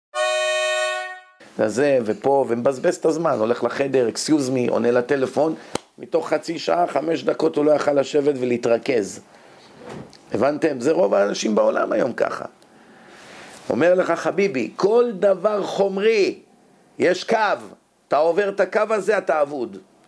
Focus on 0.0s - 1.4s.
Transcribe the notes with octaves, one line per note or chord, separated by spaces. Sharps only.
F#4 D#5